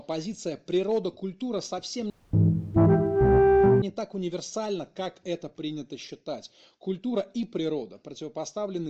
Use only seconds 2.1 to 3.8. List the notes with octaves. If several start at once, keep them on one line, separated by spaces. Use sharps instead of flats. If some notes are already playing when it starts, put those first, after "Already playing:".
G#2 E3 G#3
G#2 E3 G#3 E4
G4
G4
C2 B2 G3
B2 G3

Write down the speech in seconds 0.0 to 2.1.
оппозиция природа-культура совсем